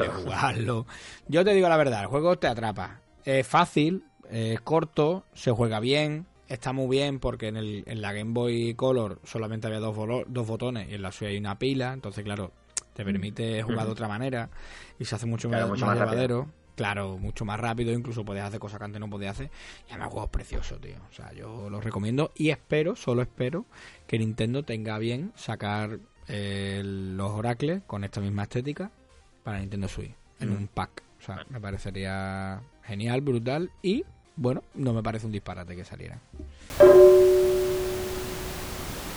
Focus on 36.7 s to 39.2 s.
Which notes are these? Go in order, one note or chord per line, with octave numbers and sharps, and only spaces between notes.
F#4 D5